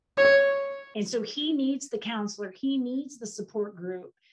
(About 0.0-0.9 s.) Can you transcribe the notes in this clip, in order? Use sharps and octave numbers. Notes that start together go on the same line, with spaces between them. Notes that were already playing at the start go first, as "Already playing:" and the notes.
C#5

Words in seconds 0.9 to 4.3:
and so he needs the counselor. He needs the support group.